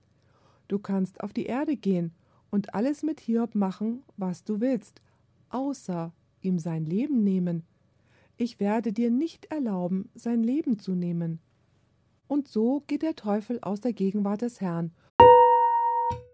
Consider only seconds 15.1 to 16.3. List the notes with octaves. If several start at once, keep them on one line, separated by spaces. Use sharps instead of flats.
B4 A#5